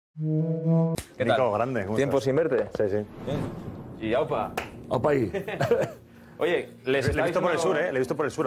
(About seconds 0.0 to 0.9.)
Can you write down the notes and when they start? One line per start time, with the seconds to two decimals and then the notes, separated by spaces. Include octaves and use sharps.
0.17 D#3
0.40 E3
0.62 E3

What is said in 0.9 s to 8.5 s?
¿Qué Nico, tal? grande, ¿cómo ¿Tiempo estás? sin verte? Sí, sí. Bien. Y Aupa. Opa ahí. Oye, les Le he visto por el sur, ¿eh? Le he visto por el sur.